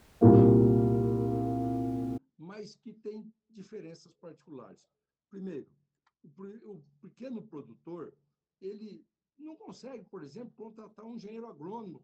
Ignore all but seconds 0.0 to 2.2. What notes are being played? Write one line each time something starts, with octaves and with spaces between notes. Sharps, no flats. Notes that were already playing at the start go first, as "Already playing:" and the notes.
C2 A#2 G3 A#3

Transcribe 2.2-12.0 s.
mas que tem diferenças particulares. Primeiro, o pequeno produtor, ele não consegue, por exemplo, contratar um engenheiro agrônomo